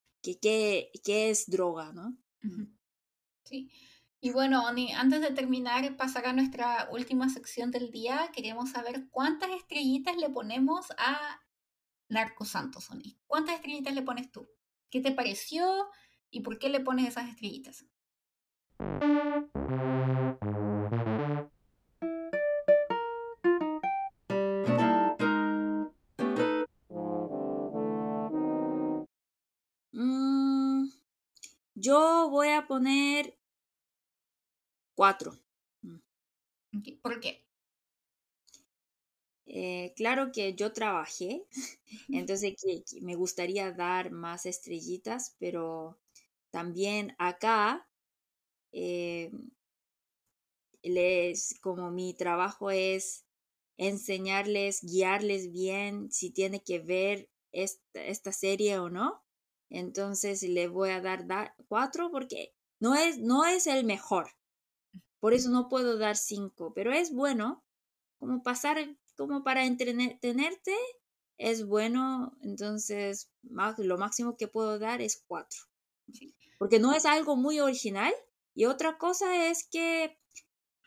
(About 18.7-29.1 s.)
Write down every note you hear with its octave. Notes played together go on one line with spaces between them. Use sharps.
G1
D4
C#2
C3
G#2
A#2
A2
D3
E4
D5
D5
A#4
F4
D#4
G5
G3
D2 G#2 B2 A3 D4
G3 A#3 D#4 E4 A4 A5
G#3 D#4 A#4
A3 B3 C#4 G4
D#4 A4 B4
G#2 F3
D3 E3 G3 A3 C4 D4
D3 E3 A3
D#3 F#3 B3 C4 D#4